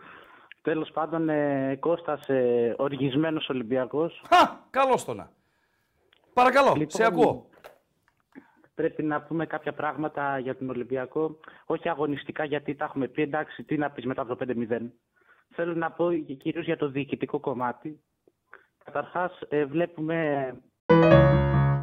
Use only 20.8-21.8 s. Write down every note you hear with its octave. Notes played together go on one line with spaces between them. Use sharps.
E3 B4
D#5
C#2 C#5
C#2
C#2